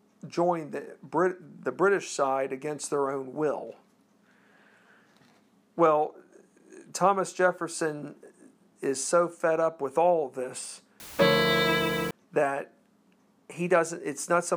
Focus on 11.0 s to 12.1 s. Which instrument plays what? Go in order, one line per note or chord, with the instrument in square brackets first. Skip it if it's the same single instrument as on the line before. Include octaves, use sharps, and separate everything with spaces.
[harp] D2 F3 [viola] E4 [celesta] A#4 [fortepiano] C#5